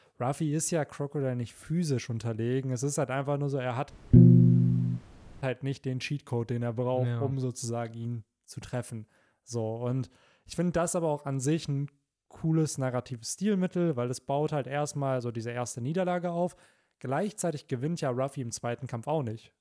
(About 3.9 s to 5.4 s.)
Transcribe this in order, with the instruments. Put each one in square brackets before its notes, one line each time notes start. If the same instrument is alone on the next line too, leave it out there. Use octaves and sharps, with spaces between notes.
[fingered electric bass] B2 F3